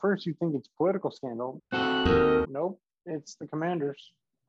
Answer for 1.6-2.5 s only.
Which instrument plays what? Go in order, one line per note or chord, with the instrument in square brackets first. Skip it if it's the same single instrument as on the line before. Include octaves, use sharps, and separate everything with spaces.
[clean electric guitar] C4 F#4 A4 [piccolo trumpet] F#6
[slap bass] D#2 [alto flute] A#4 [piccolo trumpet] D#5